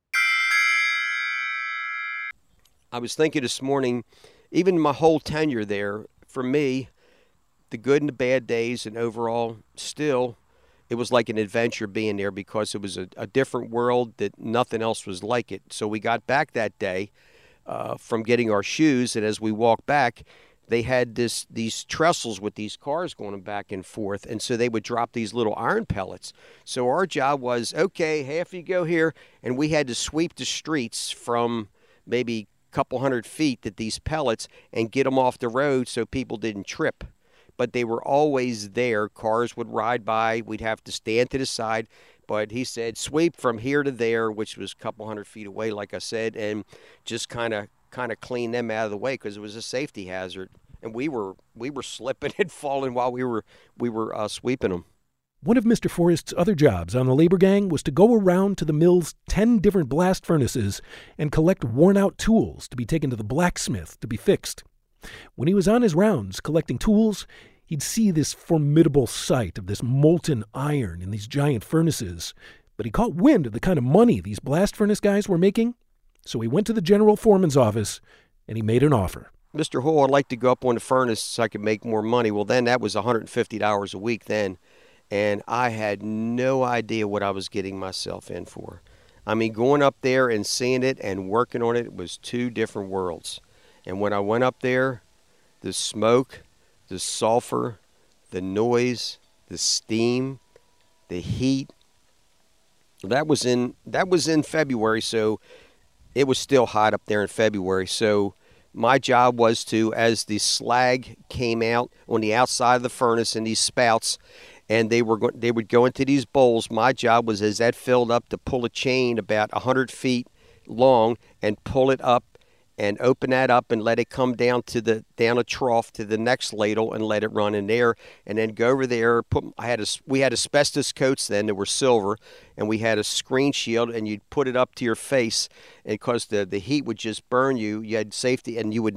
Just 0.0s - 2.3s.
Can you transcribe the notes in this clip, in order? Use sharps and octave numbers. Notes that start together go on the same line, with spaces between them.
E6 F6 G6 B6 C7 D7
E6 G#6 C7 C#7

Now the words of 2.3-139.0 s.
I was thinking this morning, even my whole tenure there, for me, the good and the bad days, and overall, still, it was like an adventure being there because it was a, a different world that nothing else was like it. So we got back that day uh, from getting our shoes, and as we walked back, they had this these trestles with these cars going back and forth and so they would drop these little iron pellets. So our job was okay half you go here and we had to sweep the streets from maybe a couple hundred feet that these pellets and get them off the road so people didn't trip. But they were always there. Cars would ride by. We'd have to stand to the side but he said sweep from here to there which was a couple hundred feet away like i said and just kind of kind of clean them out of the way because it was a safety hazard, and we were we were slipping and falling while we were we were uh, sweeping them. One of Mr. Forrest's other jobs on the labor gang was to go around to the mill's 10 different blast furnaces and collect worn out tools to be taken to the blacksmith to be fixed. When he was on his rounds collecting tools, he'd see this formidable sight of this molten iron in these giant furnaces, but he caught wind of the kind of money these blast furnace guys were making so he went to the general foreman's office and he made an offer. Mr. Hall, I'd like to go up on the furnace so I could make more money. Well, then that was $150 a week then, and I had no idea what I was getting myself in for. I mean, going up there and seeing it and working on it was two different worlds. And when I went up there, the smoke, the sulfur, the noise, the steam, the heat. That was in that was in February, so it was still hot up there in February. So my job was to, as the slag came out on the outside of the furnace in these spouts, and they were go- they would go into these bowls. My job was, as that filled up, to pull a chain about hundred feet long and pull it up and open that up and let it come down to the down a trough to the next ladle and let it run in there. And then go over there put I had a we had asbestos coats then that were silver and we had a screen shield and you'd put it up to your face and because the the heat would just burn you you had safety and you would